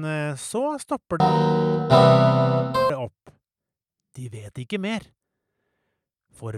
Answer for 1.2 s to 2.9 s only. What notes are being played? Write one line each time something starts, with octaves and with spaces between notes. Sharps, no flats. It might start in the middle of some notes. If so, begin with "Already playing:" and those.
Already playing: D#2 D#3 F#3 B4
C3 E3 G3 B3
C5